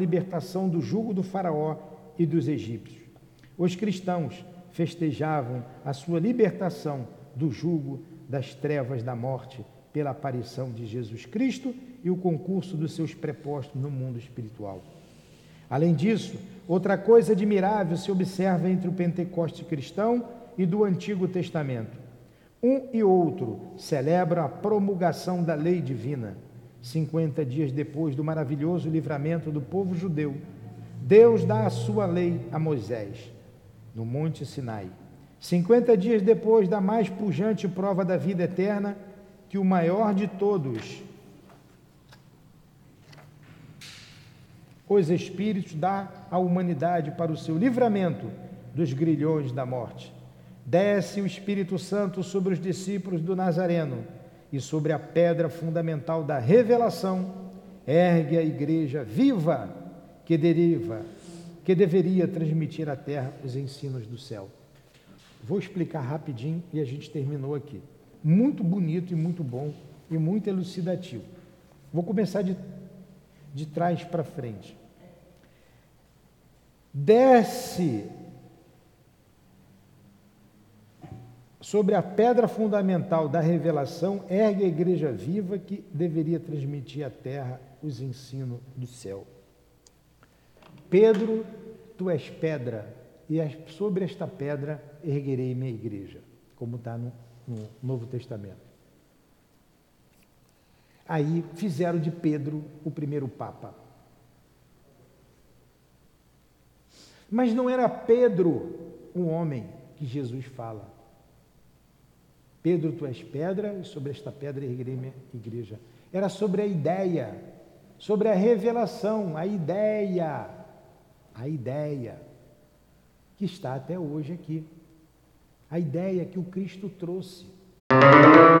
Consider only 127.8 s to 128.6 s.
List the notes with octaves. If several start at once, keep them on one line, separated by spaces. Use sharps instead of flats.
C3
C#3
D3
D#3
E3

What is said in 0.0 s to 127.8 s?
libertação do jugo do Faraó e dos egípcios. Os cristãos festejavam a sua libertação do jugo das trevas da morte pela aparição de Jesus Cristo e o concurso dos seus prepostos no mundo espiritual. Além disso, outra coisa admirável se observa entre o Pentecoste cristão e do Antigo Testamento. Um e outro celebram a promulgação da lei divina. 50 dias depois do maravilhoso livramento do povo judeu, Deus dá a sua lei a Moisés, no Monte Sinai. 50 dias depois da mais pujante prova da vida eterna, que o maior de todos, os Espíritos, dá à humanidade para o seu livramento dos grilhões da morte desce o Espírito Santo sobre os discípulos do Nazareno e sobre a pedra fundamental da revelação, ergue a igreja viva que deriva, que deveria transmitir à terra os ensinos do céu. Vou explicar rapidinho e a gente terminou aqui. Muito bonito e muito bom e muito elucidativo. Vou começar de, de trás para frente. desce sobre a pedra fundamental da revelação, ergue a igreja viva que deveria transmitir à terra os ensinos do céu. Pedro, tu és pedra, e sobre esta pedra erguerei minha igreja, como está no, no Novo Testamento. Aí fizeram de Pedro o primeiro Papa. Mas não era Pedro um homem que Jesus fala. Pedro, tu és pedra, e sobre esta pedra erguerei minha igreja. Era sobre a ideia, sobre a revelação, a ideia, a ideia que está até hoje aqui. A ideia que o Cristo trouxe.